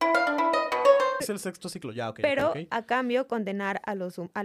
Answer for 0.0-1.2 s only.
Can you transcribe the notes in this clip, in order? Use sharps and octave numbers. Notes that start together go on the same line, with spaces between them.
E4
F5
D4
E4
D#5
B2
C#5
C5